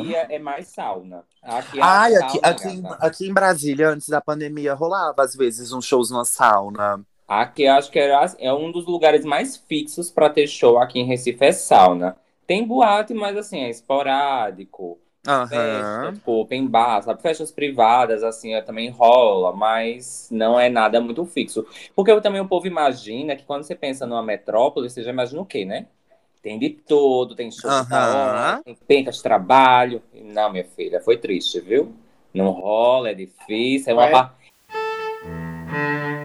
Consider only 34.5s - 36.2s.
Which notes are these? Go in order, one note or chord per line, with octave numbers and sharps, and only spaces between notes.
A4
E2
D3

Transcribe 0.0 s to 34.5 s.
dia é mais sauna. Aqui é Ai, aqui, sauna, aqui, em- gata. aqui em Brasília, antes da pandemia, rolava às vezes uns shows numa sauna. Aqui acho que era, é um dos lugares mais fixos para ter show aqui em Recife é sauna. Tem boate, mas assim, é esporádico. Aham. Festa, tipo, open bar, sabe? Festas privadas, assim, é, também rola, mas não é nada muito fixo. Porque também o povo imagina que quando você pensa numa metrópole, você já imagina o quê, né? Tem de tudo, tem show tal hora, tem pencas de trabalho. Não, minha filha, foi triste, viu? Não rola, é difícil, é uma, É.